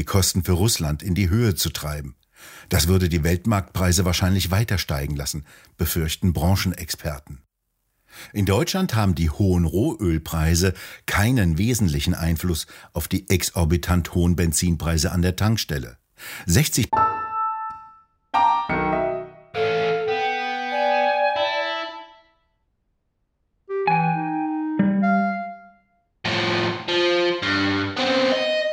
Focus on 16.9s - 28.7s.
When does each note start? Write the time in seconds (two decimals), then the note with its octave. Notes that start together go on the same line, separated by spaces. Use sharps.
16.93 A5 E6
18.34 F5 G5 A5 A#5 D6
18.69 B1 D#3 C#7
18.92 F#4 D#5 E5
19.55 E3 C#4 A4 F5
20.08 B3 G5
20.72 D5 G#5
21.36 E4 A5
23.69 G4
23.87 E3 G5 G#5
24.15 D#4
24.79 G3
25.02 F5
26.25 A2 F3
26.88 F3
27.42 G2
27.97 B3 C4
28.32 D#5